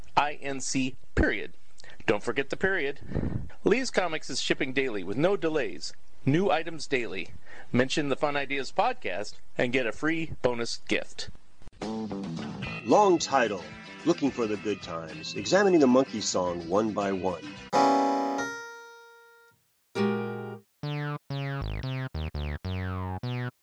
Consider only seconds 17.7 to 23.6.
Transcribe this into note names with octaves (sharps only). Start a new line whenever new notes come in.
G3 A#3 B3 C#4 E4
A#4
A#2 G#3 F#4 G4 A#4
D3
C#3
G#1
C3
D#2
D2
F#2
B2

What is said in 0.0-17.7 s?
I N C. Period. Don't forget the period. Lee's Comics is shipping daily with no delays. New items daily. Mention the Fun Ideas podcast and get a free bonus gift. Long title Looking for the Good Times, examining the Monkee song one by one